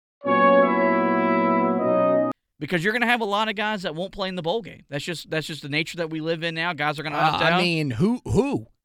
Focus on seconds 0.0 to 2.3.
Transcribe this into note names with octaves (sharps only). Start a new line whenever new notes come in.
A#2 F#3 B3 C#4 C#5
E4 E5
B2 F#3 C#4 D#4 D#5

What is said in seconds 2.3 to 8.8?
because you're going to have a lot of guys that won't play in the bowl game. That's just that's just the nature that we live in now. Guys are going to opt uh, out. I mean, who who?